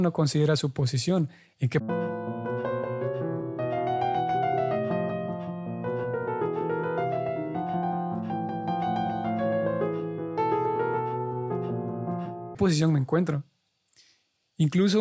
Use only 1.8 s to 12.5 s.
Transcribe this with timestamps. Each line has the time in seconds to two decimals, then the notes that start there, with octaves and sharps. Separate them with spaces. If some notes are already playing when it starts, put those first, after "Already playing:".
Already playing: A2
1.88 F3 B4
2.08 F3
2.27 A#2
2.45 B2 B4
2.65 B2 C5
2.83 B2 C5
3.01 C3 C#5
3.21 E3
3.40 E3
3.59 B2 D#5
3.72 F5
3.77 B2
3.87 F#5
3.97 B2 G5
4.14 E3 F#5
4.29 F#5
4.34 C3
4.43 F5
4.53 C3
4.58 E5
4.71 A2 D#5
4.90 F3 D#5
5.09 F3 D#5
5.28 F3
5.47 F3
5.66 A#2
5.84 B2 B4
5.99 B2 B4
6.14 A#4
6.23 B2 A4
6.41 E3 G#4
6.56 E3 A4
6.70 A#4
6.79 E3 B4
6.98 C3 F5
7.12 C3 E5
7.26 E5
7.36 D#3
7.55 F3 F#5
7.69 F3 F#5
7.83 G5
7.92 F3
8.11 A2
8.30 E3 G5
8.49 E3 G5
8.68 F3 G5
8.82 A2 F#5
8.96 G5
9.06 F3 F#5
9.24 A2 F5
9.39 C#5
9.44 E3
9.52 C#5
9.61 E3
9.66 C5
9.80 E3 G#4
9.99 E3
10.18 E3
10.38 B2 A4
10.52 B2 G#4
10.65 A4
10.75 B2 A#4
10.93 B2 A4
11.12 B2
11.32 B2
11.50 F3 G#4
11.69 A#2
11.89 A#2
12.07 F3
12.26 F3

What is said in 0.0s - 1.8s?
no considera su posición. ¿En qué